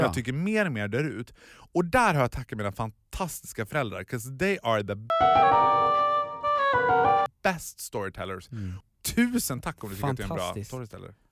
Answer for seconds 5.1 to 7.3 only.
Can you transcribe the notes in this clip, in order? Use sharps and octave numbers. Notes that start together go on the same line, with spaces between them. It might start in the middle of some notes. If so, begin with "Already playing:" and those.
Already playing: E5
F#5
G5
C#5
D5 A#5
D5
C#5
B4 B5
A#4 F#5
D5 G5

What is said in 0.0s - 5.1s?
jag tycker mer och mer dör ut. Och där har jag tackat mina fantastiska föräldrar, 'cause they are the